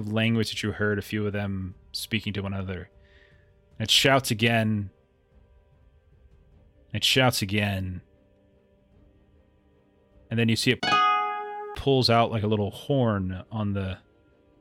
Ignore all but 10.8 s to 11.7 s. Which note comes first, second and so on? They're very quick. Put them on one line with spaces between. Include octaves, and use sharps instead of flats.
F#5 G#5 G#4